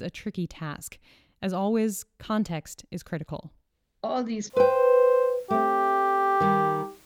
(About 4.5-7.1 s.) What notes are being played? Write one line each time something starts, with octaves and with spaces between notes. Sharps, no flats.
B4 C5 G5
A3 C4 G4
D#3 G3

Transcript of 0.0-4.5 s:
a tricky task. As always, context is critical. All these